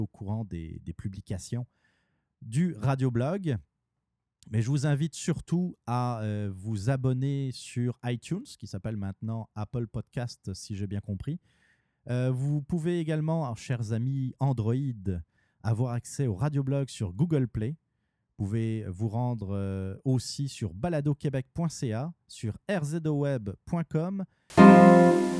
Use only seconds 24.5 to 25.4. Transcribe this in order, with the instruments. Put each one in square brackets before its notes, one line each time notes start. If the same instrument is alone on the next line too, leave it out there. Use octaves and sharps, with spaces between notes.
[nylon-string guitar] F3 G3 C4 D#4 F4 C5